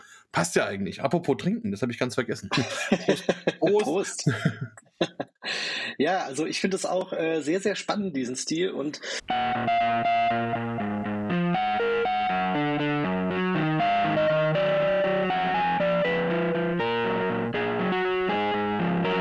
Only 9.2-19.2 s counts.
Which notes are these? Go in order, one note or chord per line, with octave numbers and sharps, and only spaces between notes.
A#2 F#5
A#2
F5
A#2
A#2 F5
A#2
A#2
G#2
G#2
F3
G#2 F#5
G#2 A#4
G#2 F#5
F#2
D3
D3
F#2
F#3
D#3
G#2 F5
D#3
D#5
D#3
F#3 D5
F#3
F#3
F2 F#5
F2 G#5
F3 D5
F2 B4
F3
F3
A#2 A#4
F#3
A#2
A#2 G#4
F#3
F#4
F#3
G#2 G#4
G#2
F3
F#3 A#4